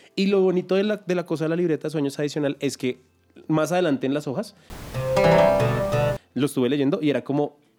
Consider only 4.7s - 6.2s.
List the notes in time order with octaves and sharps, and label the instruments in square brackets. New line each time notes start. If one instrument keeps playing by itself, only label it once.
[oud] C3
[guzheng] G3
E3
F#3
G3
[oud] B2 D3
B2 D3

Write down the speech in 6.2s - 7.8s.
lo estuve leyendo y era como